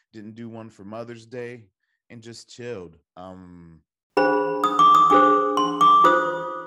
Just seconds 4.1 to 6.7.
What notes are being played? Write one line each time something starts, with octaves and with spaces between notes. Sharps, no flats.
D4 G#4 C5 B5
D#6
D6
D#6
D4 G#4 C5 D6
C6
D6
F4 C5 D#6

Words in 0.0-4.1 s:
didn't do one for Mother's Day, and just chilled. Um,